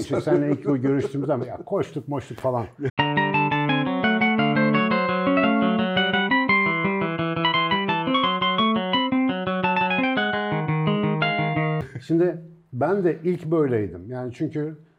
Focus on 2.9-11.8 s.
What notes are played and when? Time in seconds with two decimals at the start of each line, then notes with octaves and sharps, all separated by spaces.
2.99 D3 A#5
3.17 G3 A#5
3.34 D3 A5
3.51 D3 A5
3.69 C4 G#5
3.86 F#3
4.04 A3 F#5
4.21 A3 F#5
4.38 D3 F5
4.56 A3 C5
4.74 F#3 C#5
4.91 F#3 C5
5.09 F#3
5.27 C#4
5.37 E5
5.43 A3 F5
5.62 F#3
5.79 F#3
5.96 G3 F#5
6.13 G3 F#5
6.31 C4 B5
6.49 G3 C6
6.66 E3
6.84 G3
7.01 E3
7.19 E3
7.36 E3
7.45 B5
7.54 E3 C6
7.71 G3 B5
7.88 E3 A5
8.07 C4
8.14 C#6
8.23 F#3 C6
8.41 F#3 C6
8.58 A3 C#6
8.76 F#3
8.93 C4 B5
9.12 C4
9.29 F#3
9.47 F#3
9.64 F#3 A5
9.76 A5
9.81 F#3
9.90 G#5
9.98 C4
10.03 G5
10.17 G#3 F#5
10.33 G#3
10.52 D#3
10.68 D#3
10.87 G#3
11.03 D#3
11.22 G#3 F5
11.38 D#3
11.56 D#3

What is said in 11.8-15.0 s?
Şimdi ben de ilk böyleydim. Yani çünkü